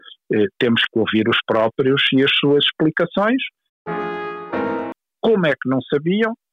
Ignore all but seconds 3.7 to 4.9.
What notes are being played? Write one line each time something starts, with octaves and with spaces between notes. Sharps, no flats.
F3 A3 D4 F4 G#4
G#2 E3 A3 C4 D#4 A#4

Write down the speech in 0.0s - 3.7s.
eh, temos que ouvir os próprios e as suas explicações,